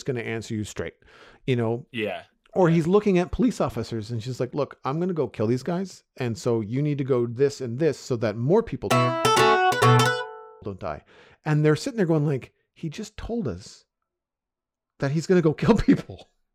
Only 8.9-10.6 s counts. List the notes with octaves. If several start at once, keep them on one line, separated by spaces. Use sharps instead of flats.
B2 E4
A4
A3 C#4 F#4
B4
B2 A4
A4
B4